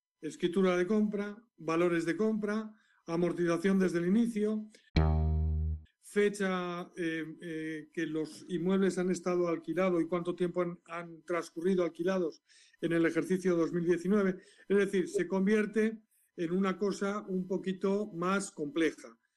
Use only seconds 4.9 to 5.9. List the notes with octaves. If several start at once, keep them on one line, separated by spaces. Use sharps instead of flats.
D#2